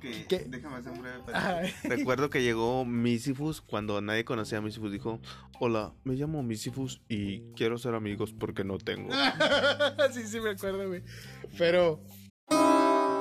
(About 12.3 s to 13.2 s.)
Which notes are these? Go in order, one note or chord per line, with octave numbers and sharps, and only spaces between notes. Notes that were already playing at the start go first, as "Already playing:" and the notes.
C#4 D#4 E4 G4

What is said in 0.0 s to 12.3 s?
que. Déjame hacer un breve Recuerdo que llegó Misifus cuando nadie conocía a Misifus. Dijo: Hola, me llamo Misifus y quiero ser amigos porque no tengo. sí, sí, me acuerdo, güey. Pero.